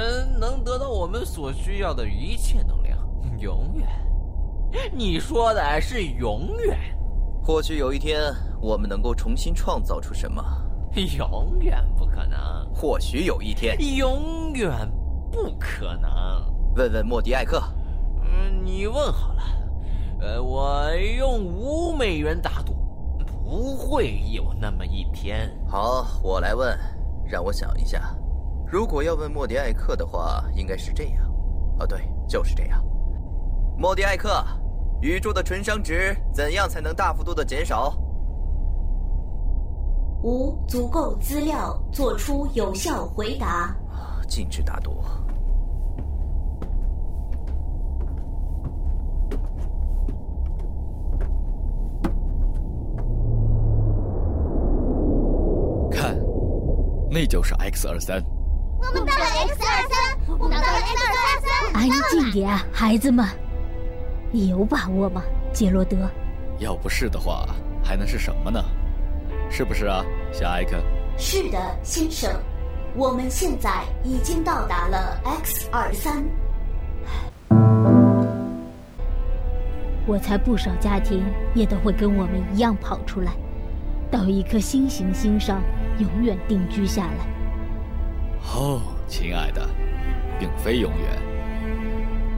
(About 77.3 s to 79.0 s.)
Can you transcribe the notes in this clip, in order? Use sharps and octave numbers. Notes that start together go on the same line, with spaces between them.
A2
G3 B3 E4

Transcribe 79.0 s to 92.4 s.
我猜不少家庭也都会跟我们一样跑出来，到一颗新行星上永远定居下来。哦，亲爱的，并非永远。